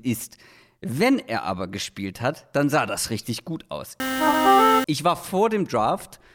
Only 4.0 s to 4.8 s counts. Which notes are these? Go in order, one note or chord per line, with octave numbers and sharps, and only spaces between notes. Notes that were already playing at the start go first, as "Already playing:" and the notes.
Already playing: C4
D#4
D4
D#4
G4
A4